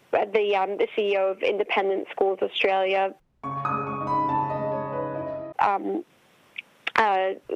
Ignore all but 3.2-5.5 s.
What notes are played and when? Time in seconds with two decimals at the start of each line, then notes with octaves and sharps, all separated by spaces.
3.44 C#3 C#6
3.65 D#6
3.71 G#3
3.87 C#6
4.01 D#4
4.07 B5
4.28 C#3 A5
4.50 D#5
4.57 G#3
4.72 C#5
4.86 D#4
4.92 B4
5.14 E4 D#5